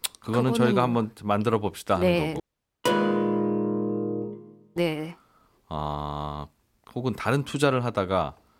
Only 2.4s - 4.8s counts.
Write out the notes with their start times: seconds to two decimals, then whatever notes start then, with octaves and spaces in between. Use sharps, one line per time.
2.85 A#2 D#3 G#3 B4